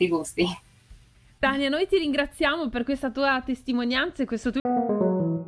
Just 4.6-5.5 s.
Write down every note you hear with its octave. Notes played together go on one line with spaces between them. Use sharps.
B3
A#3
G#3
F#3
E3